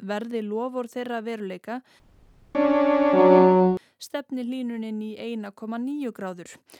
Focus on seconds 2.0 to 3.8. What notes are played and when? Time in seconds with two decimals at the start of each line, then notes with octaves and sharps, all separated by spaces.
2.55 C#4 D4
3.14 F#3